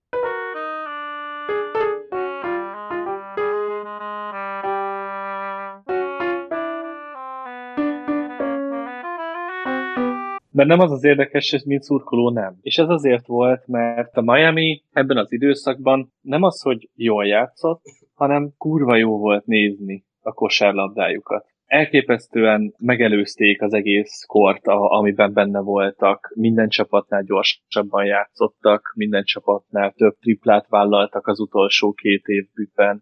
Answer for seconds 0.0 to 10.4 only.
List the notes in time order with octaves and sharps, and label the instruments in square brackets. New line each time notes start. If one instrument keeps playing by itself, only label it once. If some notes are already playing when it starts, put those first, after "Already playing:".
[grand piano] B4
[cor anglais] F#4 [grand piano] A#4
[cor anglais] D#4
D4
[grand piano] G#4
A4
G#4
[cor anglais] C#4 [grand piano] F#4
[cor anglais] G3 [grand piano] F4
[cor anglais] G#3
[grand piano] F4
[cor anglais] G3 [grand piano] G4
[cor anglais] G3 [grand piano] G#4
[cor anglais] G#3
G#3
G#3
G#3
G3
[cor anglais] G3 [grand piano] G4
[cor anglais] C#4 [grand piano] F#4
[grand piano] F4
[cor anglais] D4 [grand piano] E4
[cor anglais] D4
C4
B3
[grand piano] D4
D4
[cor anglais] B3
[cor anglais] A#3 [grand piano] C#4
[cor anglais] A#3
B3
F4
E4
F4
F#4
[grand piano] C4 [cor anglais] F#4
[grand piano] B3 [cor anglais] G4